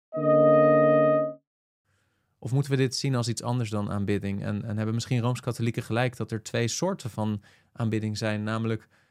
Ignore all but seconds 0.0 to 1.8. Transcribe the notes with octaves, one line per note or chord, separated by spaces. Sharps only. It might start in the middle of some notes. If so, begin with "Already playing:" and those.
D3 A#3 C#4 D#5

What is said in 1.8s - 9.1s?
Of moeten we dit zien als iets anders dan aanbidding? En, en hebben misschien Rooms-Katholieken gelijk dat er twee soorten van aanbidding zijn, namelijk